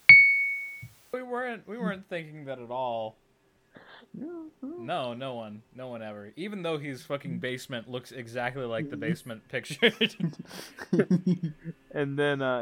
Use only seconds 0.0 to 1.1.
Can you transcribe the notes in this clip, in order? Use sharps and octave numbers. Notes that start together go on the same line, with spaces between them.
C#7